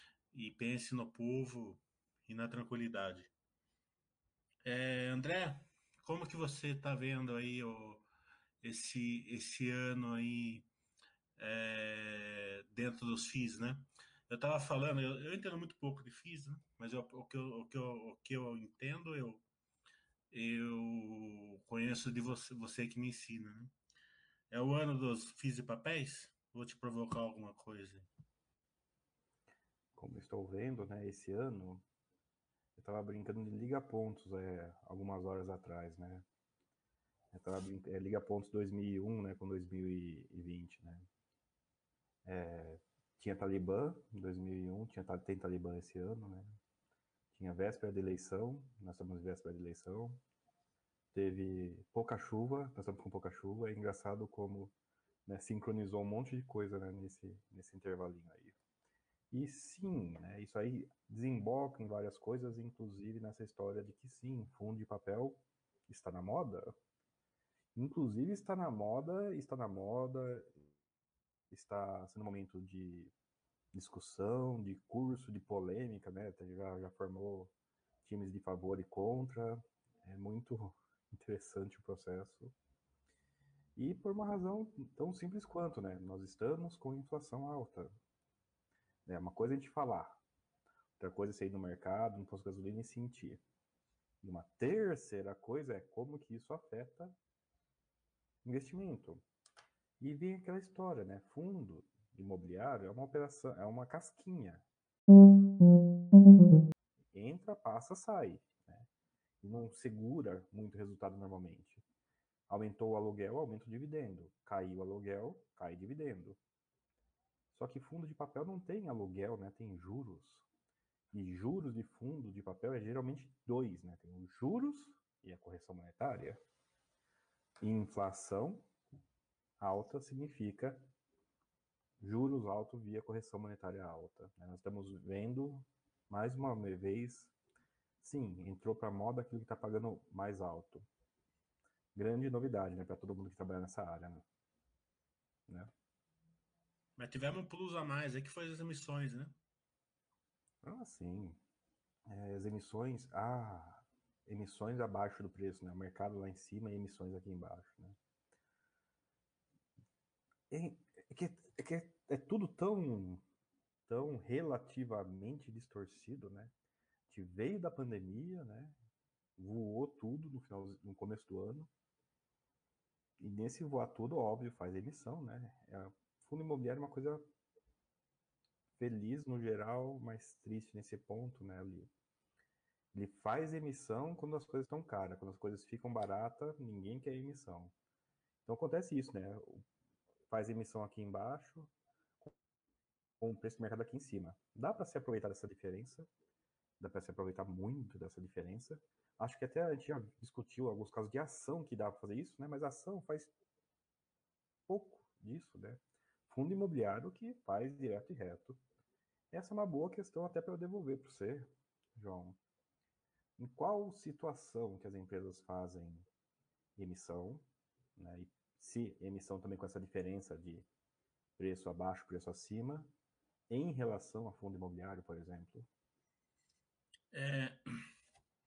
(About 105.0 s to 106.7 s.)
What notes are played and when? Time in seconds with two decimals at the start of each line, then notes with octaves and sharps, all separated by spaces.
105.08 G3
105.60 F3
106.12 G3
106.25 G3
106.38 F3
106.51 D#3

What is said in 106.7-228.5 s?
Entra, passa, sai. Né? E não segura muito resultado normalmente. Aumentou o aluguel, aumenta o dividendo. Caiu o aluguel, cai dividendo. Só que fundo de papel não tem aluguel, né? Tem juros. E juros de fundo de papel é geralmente dois, né? Tem os juros e a correção monetária. E inflação alta significa juros altos via correção monetária alta. Né? Nós estamos vendo, mais uma vez, sim, entrou para moda aquilo que está pagando mais alto. Grande novidade, né, para todo mundo que trabalha nessa área, né? né? Mas tivemos um plus a mais aí que foi as emissões, né? Ah, sim. É, as emissões, ah, emissões abaixo do preço, né? O mercado lá em cima e emissões aqui embaixo, né? É, é que, é, que é tudo tão, tão relativamente distorcido, né? A gente veio da pandemia, né? Voou tudo no final, no começo do ano. E nesse voar tudo, óbvio, faz emissão, né? É, fundo imobiliário é uma coisa feliz no geral, mas triste nesse ponto, né? Ele, ele faz emissão quando as coisas estão caras, quando as coisas ficam baratas, ninguém quer emissão. Então acontece isso, né? Faz emissão aqui embaixo, com o preço do mercado aqui em cima. Dá para se aproveitar dessa diferença, dá para se aproveitar muito dessa diferença. Acho que até a gente já discutiu alguns casos de ação que dá para fazer isso, né? Mas ação faz pouco disso, né? Fundo imobiliário que faz direto e reto. Essa é uma boa questão até para devolver para você, João. Em qual situação que as empresas fazem emissão, né? E se emissão também com essa diferença de preço abaixo, preço acima, em relação a fundo imobiliário, por exemplo? É,